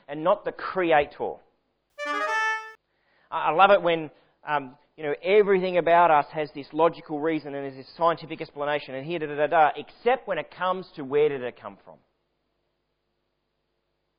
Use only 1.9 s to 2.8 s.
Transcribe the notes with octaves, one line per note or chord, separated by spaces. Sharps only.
D5
D4
G#4
D#5
A4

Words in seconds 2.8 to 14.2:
I love it when, um, you know, everything about us has this logical reason and there's this scientific explanation and here, da da da da, except when it comes to where did it come from.